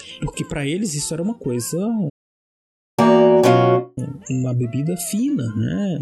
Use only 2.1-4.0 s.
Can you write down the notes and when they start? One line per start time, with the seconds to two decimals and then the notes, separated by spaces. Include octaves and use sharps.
2.98 E2 E3 A#3 F#4 D5 A#5
3.43 B2 F#3 C#4 F4 F#4